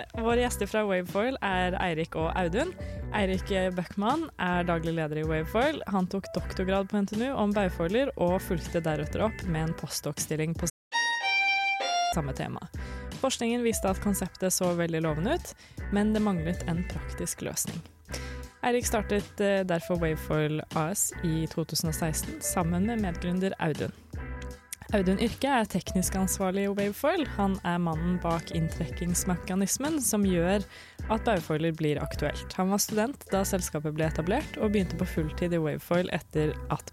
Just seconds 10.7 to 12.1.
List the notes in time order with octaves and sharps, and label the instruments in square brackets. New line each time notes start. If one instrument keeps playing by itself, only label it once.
[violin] A#5
G5
F5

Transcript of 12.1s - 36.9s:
samme tema. Forskningen viste at konseptet så veldig lovende ut, men det manglet en praktisk løsning. Eirik startet eh, derfor Wavefoil AS i 2016 sammen med medgründer Audun. Audun Yrke er teknisk ansvarlig i Wavefoil. Han er mannen bak inntrekkingsmekanismen som gjør at baufoiler blir aktuelt. Han var student da selskapet ble etablert, og begynte på fulltid i Wavefoil etter at